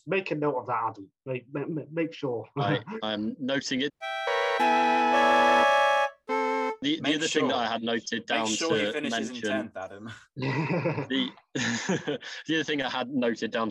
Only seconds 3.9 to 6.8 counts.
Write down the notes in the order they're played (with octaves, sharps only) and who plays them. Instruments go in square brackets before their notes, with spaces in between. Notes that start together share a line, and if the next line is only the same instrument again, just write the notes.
[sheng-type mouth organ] E5 G5
[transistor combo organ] A#4 B4 C#5
[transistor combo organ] B3 E4 A4 [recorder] G#5
[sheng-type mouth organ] C#5 D5 E5
[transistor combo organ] C4 [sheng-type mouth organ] A4